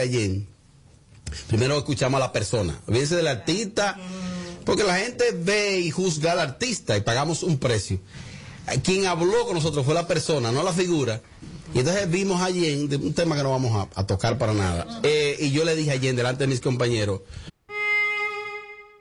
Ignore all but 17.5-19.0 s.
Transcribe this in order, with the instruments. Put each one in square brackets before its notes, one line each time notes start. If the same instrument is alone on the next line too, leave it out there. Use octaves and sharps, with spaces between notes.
[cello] G#4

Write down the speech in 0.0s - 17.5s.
Jen, primero escuchamos a la persona, olvídense del artista, porque la gente ve y juzga al artista y pagamos un precio. Quien habló con nosotros fue la persona, no la figura. Y entonces vimos a Jen, de un tema que no vamos a, a tocar para nada. Eh, y yo le dije a Jen, delante de mis compañeros,